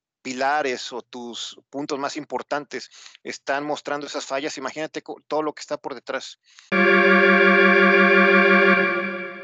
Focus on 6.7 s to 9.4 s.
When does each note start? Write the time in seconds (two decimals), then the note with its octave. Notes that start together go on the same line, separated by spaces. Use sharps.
6.72 G3 F4 C#5 D6